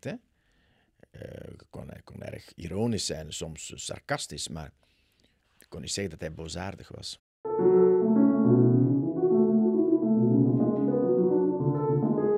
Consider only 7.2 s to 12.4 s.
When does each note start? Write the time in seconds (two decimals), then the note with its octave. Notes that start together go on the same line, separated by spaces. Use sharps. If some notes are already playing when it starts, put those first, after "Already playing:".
7.45 A4
7.59 F#3
7.74 A4
7.87 A4
8.01 A3
8.16 C#4
8.30 A3
8.44 B2
8.59 E3
8.73 C#3
8.87 C#3
9.02 E3
9.16 F#4
9.31 A3
9.45 A3
9.59 F#4
9.74 E4
9.87 E4
10.02 A3
10.16 B2
10.31 C#3
10.46 G#3
10.60 G#3
10.74 C#3
10.88 B3
11.02 F#3
11.17 F#3
11.31 D4
11.45 D4
11.60 D3
11.74 A4
11.89 D3
12.03 G#3
12.17 G#4